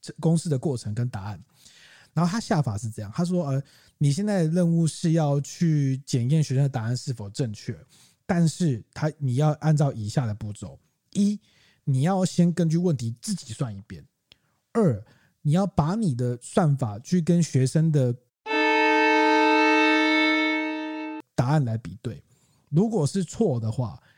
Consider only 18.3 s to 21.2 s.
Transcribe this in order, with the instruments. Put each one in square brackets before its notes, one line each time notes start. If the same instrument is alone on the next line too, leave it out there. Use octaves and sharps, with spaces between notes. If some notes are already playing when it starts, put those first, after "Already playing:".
[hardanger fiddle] D#4 A4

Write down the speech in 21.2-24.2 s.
答案来比对，如果是错的话，